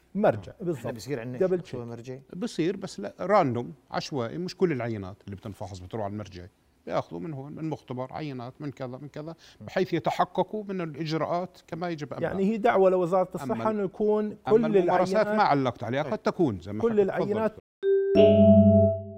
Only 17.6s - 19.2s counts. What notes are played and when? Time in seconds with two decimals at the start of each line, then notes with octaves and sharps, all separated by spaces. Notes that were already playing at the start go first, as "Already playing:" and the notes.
17.83 G4
18.15 G2 G3 G#3 E5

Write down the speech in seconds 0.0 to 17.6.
مرجع إحنا بالضبط. بصير عندنا double check. مرجعي. بصير بس لا random عشوائي مش كل العينات اللي بتنفحص بتروح على المرجعي. بياخذوا من هون من مختبر عينات من كذا من كذا بحيث يتحققوا من الإجراءات كما يجب أن يعني هي دعوة لوزارة الصحة إنه يكون كل الممارسات ما العينات علقت عليها قد تكون زي ما كل العينات.